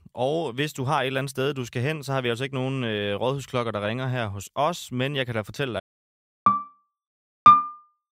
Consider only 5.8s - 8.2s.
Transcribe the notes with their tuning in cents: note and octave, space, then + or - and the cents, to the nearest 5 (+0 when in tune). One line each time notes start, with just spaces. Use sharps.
D6 -10
D6 +40